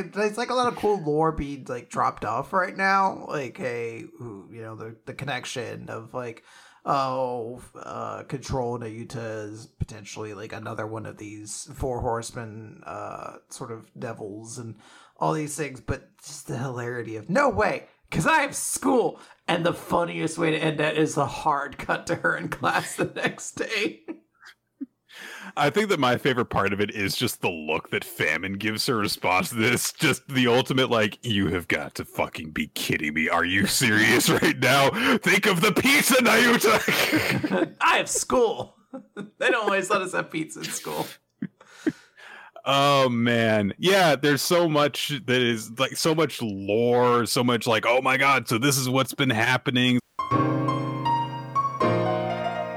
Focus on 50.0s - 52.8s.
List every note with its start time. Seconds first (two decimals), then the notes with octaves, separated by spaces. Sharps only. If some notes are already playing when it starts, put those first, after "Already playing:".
50.19 C6
50.31 C3 D#3 A#3 C#4 C#6
50.68 C6
51.05 A#5
51.55 C#6
51.80 A#2 F3 A#3 D#4 C6
52.06 F#5
52.30 F5
52.37 D#5
52.44 F5
52.55 D#5